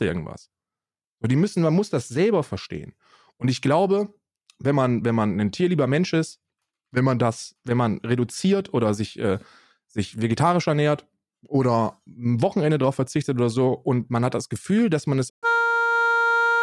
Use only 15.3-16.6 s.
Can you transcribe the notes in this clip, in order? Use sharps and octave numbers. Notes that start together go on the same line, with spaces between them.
A#4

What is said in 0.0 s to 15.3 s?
irgendwas. So, die müssen, man muss das selber verstehen. Und ich glaube, wenn man, wenn man ein tierlieber Mensch ist, wenn man das, wenn man reduziert oder sich, äh, sich vegetarisch ernährt oder ein Wochenende darauf verzichtet oder so und man hat das Gefühl, dass man es